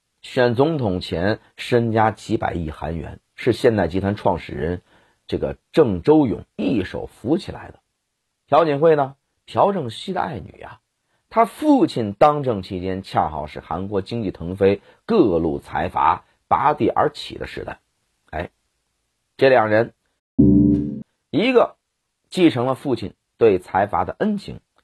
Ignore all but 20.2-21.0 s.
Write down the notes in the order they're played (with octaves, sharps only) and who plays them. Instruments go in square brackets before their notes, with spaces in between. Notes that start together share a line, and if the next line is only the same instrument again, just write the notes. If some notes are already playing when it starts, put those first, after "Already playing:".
[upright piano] D2 C3 G3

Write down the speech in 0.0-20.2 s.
选总统前身家几百亿韩元，是现代集团创始人这个郑周永一手扶起来的。朴槿惠呢，朴正熙的爱女啊，他父亲当政期间恰好是韩国经济腾飞、各路财阀拔地而起的时代。哎，这两人，